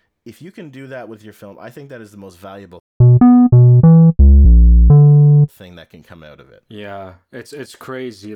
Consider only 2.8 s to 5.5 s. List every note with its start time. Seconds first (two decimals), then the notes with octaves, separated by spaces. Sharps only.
3.00 B2
3.21 B3
3.52 B2
3.83 E3
4.19 C#2
4.45 A#1
4.90 D3